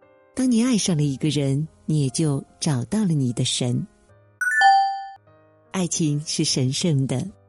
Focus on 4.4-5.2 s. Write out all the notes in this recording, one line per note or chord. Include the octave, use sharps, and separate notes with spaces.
F#6
A6
G5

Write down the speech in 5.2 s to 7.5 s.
爱情是神圣的，